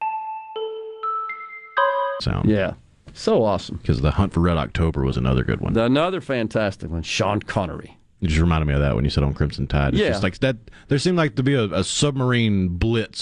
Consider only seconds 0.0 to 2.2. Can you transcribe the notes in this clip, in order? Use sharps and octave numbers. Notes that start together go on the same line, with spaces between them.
A5
A4
E6
C7
C#5 B5 C6 D#6 G6 G#6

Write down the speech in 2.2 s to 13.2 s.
sound. Yeah. So awesome. Because The Hunt for Red October was another good one. Another fantastic one, Sean Connery. It just reminded me of that when you said on Crimson Tide. It's Yeah. just like that. There seemed like to be a, a submarine blitz